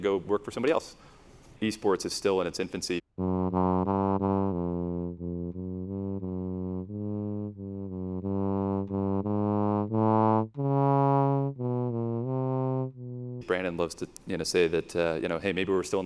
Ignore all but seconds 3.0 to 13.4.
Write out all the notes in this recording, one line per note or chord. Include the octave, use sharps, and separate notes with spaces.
F#2
F#2
G2
G2
F2
F2
F#2
G2
F#2
G#2
G2
F#2
G2
G2
G#2
A2
C#3
B2
A#2
C3
B2